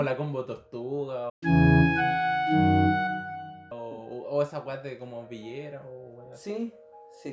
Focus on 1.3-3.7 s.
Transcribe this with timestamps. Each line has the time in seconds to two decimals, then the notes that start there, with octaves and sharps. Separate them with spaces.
1.45 E2 C#3 E3 G#5
1.97 F#5
2.49 F#2 D#3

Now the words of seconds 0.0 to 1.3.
la combo tortuga